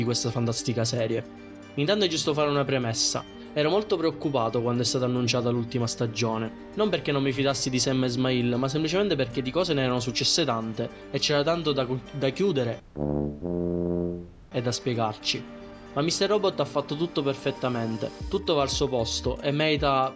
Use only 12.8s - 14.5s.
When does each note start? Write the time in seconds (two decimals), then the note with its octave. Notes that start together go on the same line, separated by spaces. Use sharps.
12.96 D2
13.42 F2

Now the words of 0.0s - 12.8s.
questa fantastica serie. Intanto è giusto fare una premessa. Ero molto preoccupato quando è stata annunciata l'ultima stagione. Non perché non mi fidassi di Sam e Ismail, ma semplicemente perché di cose ne erano successe tante e c'era tanto da, da chiudere